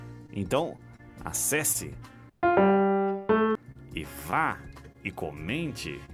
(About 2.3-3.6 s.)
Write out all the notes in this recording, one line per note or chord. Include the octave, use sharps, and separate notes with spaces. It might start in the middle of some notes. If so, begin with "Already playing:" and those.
F4
G3
A3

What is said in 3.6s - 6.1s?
e vá e comente